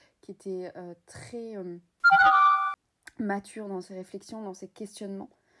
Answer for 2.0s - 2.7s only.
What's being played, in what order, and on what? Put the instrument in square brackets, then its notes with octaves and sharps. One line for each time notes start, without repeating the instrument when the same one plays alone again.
[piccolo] F6
G5
F#6
D#6
D6